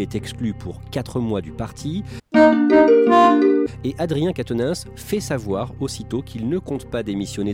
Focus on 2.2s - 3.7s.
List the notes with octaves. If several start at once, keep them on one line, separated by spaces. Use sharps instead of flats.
A#3 D#4
D4
D#4 G4
A#4
A#3 F4
D4
G4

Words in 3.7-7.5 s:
et Adrien Quatennens fait savoir aussitôt qu'il ne compte pas démissionner